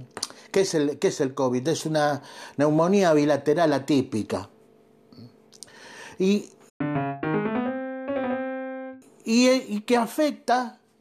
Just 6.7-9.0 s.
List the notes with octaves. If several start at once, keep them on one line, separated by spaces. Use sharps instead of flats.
D3
C#3
D#3
G#3
A3
B3
C4
C#4
C4
B3
C4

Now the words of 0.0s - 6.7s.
¿Qué es el, es el COVID? Es una neumonía bilateral atípica. Y,